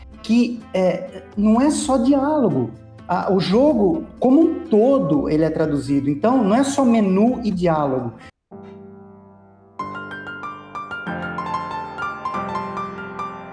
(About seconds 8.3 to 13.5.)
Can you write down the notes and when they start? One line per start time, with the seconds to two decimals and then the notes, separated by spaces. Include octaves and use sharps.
8.51 A1 G2 G3
9.79 G1 G2 D3 C6
9.95 F6
10.11 G6
10.27 F6
10.43 D6
10.75 D6
10.91 F6
11.06 F1 F2 D3 F3 G6
11.22 F6
11.38 C6
11.46 A5
11.54 C6
11.71 A5
11.98 F6
12.02 D6
12.25 C6
12.34 G1 F2 C3 G3 C4 D6
12.49 A5
12.55 C6
12.77 D6
12.98 F6
13.19 D6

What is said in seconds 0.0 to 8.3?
que é, não é só diálogo o jogo, como um todo, ele é traduzido. Então, não é só menu e diálogo.